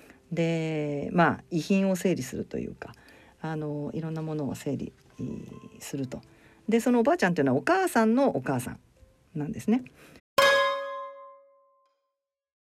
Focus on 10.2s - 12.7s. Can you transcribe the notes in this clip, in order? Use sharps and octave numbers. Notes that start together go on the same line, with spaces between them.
C#5 C6 D#6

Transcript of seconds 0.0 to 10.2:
でまあ遺品を整理するというかあのいろんなものを整理すると。でそのおばあちゃんっていうのはお母さんのお母さんなんですね。